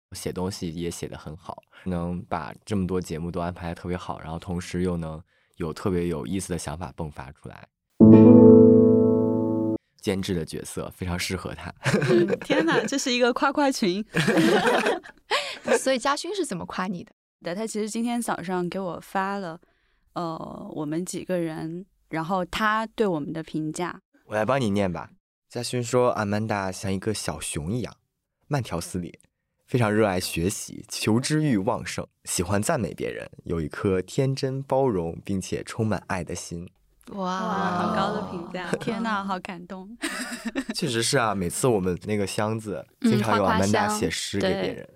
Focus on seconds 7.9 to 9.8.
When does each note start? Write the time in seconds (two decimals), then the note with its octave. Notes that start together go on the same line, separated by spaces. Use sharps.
8.00 A2 E3 A3
8.13 A3
8.25 B3
8.38 A4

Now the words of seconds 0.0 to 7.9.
写东西也写得很好，能把这么多节目都安排的特别好，然后同时又能有特别有意思的想法迸发出来，